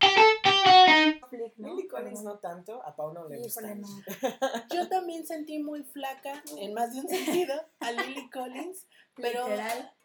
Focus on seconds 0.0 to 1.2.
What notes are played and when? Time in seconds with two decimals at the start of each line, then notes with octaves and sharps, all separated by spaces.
0.03 G4
0.18 A4
0.46 G4
0.67 F#4
0.88 D#4